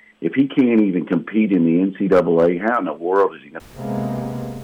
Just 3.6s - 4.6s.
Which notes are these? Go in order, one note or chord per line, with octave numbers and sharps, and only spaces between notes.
C3 G#3 A#3 B3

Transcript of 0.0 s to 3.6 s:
If he can't even compete in the NCAA, how in the world is he going